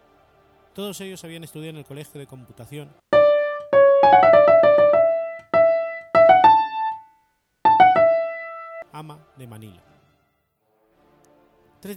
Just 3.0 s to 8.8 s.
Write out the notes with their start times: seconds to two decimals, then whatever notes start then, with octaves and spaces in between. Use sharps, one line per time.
3.13 D5
3.73 C#5
4.03 G#5
4.13 F#5
4.23 E5
4.33 D5
4.48 E5
4.63 D5
4.78 D5
4.93 E5
5.54 E5
6.15 E5
6.29 F#5
6.44 A5
7.65 A5
7.80 F#5
7.96 E5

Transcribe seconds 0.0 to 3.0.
Todos ellos habían estudiado en el Colegio de Computación